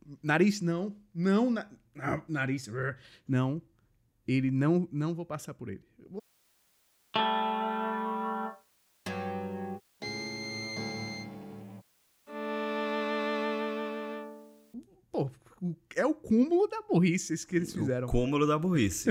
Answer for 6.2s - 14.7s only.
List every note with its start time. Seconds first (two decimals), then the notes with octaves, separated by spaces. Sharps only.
7.16 G3 A3
9.06 G2 F#3
10.02 C#2 A2 C7
10.77 D2 G3 G#3 D4
12.32 A3 D4